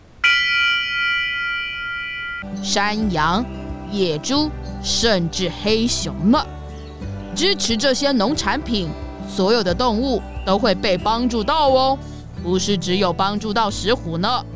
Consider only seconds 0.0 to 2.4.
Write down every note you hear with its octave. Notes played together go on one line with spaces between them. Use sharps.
F6 B6 D7 D#7 F#7